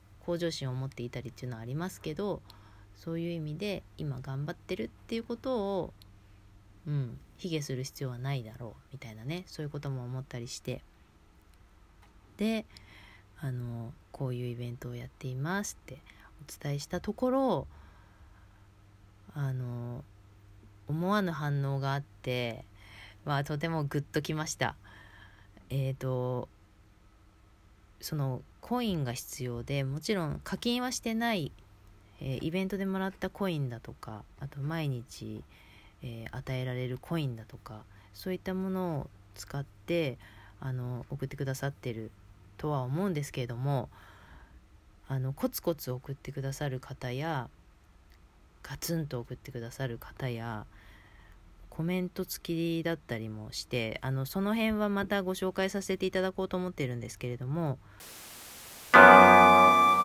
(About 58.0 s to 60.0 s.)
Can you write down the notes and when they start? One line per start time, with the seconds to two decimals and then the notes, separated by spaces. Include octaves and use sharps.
58.94 F#2 F3 B3 D6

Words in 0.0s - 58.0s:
向上心を持っていたりっていうのはありますけどそういう意味で今頑張ってるっていうことをうん。卑下する必要はないだろうみたいなね。そういうことも思ったりして。であのこういうイベントをやっていますってお伝えしたところあの思わぬ反応があってまあとてもグッときました。えっ、ー、とそのコインが必要でもちろん課金はしてないえー、イベントでもらったコインだとかあと毎日、えー、与えられるコインだとかそういったものを使ってあの送ってくださってるとは思うんですけれどもあのコツコツ送ってくださる方やガツンと送ってくださる方やコメント付きだったりもしてあのその辺はまたご紹介させていただこうと思ってるんですけれども、